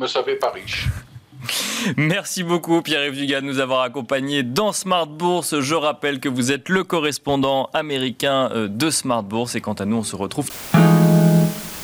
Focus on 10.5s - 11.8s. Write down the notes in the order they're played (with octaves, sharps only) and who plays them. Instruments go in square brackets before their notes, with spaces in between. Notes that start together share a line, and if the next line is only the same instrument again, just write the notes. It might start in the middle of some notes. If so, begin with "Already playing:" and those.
[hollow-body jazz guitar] E3 F3 G#3 A3 D#4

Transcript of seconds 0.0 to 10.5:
me savais pas riche. Merci beaucoup Pierre-Yves de nous avoir accompagnés dans Smart Bourse. Je rappelle que vous êtes le correspondant américain euh, de Smart Bourse et quant à nous on se retrouve